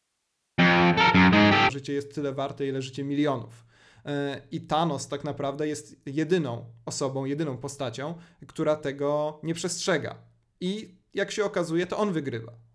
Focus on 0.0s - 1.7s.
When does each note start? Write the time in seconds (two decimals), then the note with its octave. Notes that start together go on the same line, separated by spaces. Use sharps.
0.59 F2
0.97 A4 A#4
1.14 F#2
1.33 G#2 G#3
1.52 G4 A4